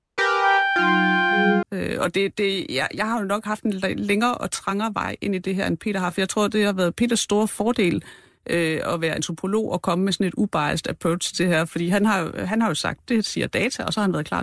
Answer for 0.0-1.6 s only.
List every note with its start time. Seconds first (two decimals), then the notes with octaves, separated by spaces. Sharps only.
0.18 G4 A#4 B4 G#5
0.44 G5
0.76 F#3 D#4 F4
1.29 F#3 G3 G#4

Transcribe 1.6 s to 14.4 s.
Øh, og det, det, jeg, jeg har jo nok haft en længere og trangere vej ind i det her, end Peter har, for jeg tror, det har været Peters store fordel, øh, at være antropolog og komme med sådan et ubiased approach til det her, fordi han har, han har jo sagt, det siger data, og så har han været klar